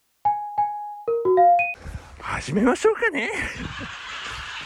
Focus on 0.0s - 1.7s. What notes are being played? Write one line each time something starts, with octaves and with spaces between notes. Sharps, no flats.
G#5
G#5
A#4
F#4
F5
D#7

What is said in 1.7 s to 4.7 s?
始めましょうかね。